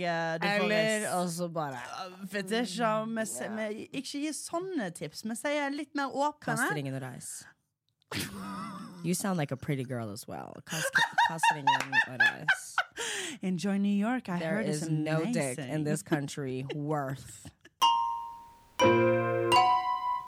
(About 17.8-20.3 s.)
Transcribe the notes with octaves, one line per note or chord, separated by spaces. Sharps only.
A#5 C6
A#2 C5 B5 D7
F#5 B5 C6 F7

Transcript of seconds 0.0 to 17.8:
eh, du Eller og så bare Vet ikke om vi, se- ikke gir sånne tips. Vi sier litt mer åpne. Kast ringen og reis. You sound like a pretty girl as well. Kast, kast ringen og reis. Enjoy New York. I There heard it's is no dick in this country worth